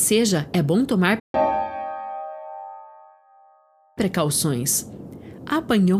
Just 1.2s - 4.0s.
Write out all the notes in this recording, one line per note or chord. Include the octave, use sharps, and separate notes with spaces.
C#5 D#5 G5 A5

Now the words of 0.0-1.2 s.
seja, é bom tomar